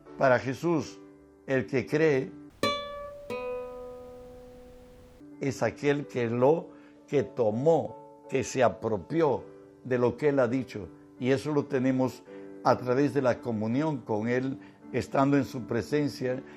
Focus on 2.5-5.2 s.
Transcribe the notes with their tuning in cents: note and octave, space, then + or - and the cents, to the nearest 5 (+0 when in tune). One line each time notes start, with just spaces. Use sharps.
D5 -30
B3 +15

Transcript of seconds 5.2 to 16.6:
es aquel que lo que tomó, que se apropió de lo que él ha dicho. Y eso lo tenemos a través de la comunión con él estando en su presencia,